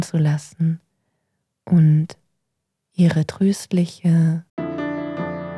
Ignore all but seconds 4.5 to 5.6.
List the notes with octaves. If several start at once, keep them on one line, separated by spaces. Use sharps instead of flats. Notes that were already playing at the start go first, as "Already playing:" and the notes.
F2 D3 F3 E4
D4
E4
F2 D3 F3 D4